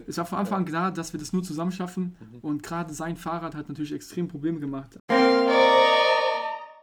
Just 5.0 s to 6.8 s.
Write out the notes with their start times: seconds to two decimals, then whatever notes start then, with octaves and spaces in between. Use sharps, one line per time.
5.10 A#3 C4 C5 F5 C6
5.48 D5 D#5 A#5 C#6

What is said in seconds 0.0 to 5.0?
es war von Anfang an klar, dass wir das nur zusammen schaffen. Mhm. Und gerade sein Fahrrad hat natürlich extrem Probleme gemacht.